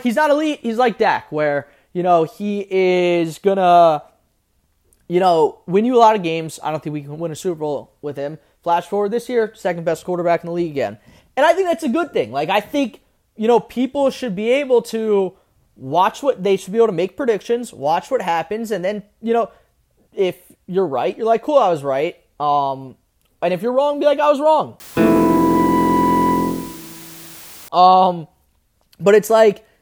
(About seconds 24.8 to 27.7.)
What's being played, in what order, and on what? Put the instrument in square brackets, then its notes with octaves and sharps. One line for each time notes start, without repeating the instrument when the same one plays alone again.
[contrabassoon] F1 [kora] E3 A3 A#3 [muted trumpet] B5